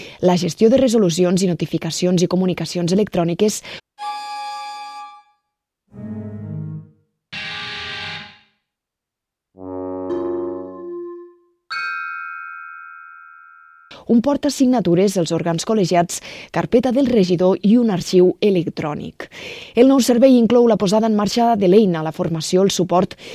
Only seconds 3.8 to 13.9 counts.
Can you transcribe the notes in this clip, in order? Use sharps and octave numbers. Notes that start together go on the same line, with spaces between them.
G#5 D6
G#2 C3 G#3 A3
D#3
G#3 G4
F#2
F4
E6 F6 G6 C#7 D#7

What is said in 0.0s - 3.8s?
la gestió de resolucions i notificacions i comunicacions electròniques,